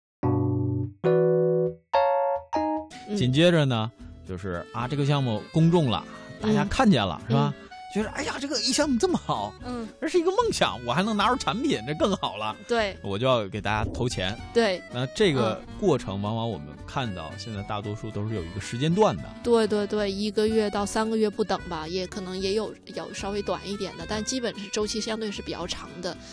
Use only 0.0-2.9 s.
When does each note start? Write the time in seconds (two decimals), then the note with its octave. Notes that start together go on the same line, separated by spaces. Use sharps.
0.23 G2 B2 D4
1.04 E3 F#4 B4 D5
1.94 C#5 F5 A5 A#5
2.53 D#4 D#5 G#5 A#5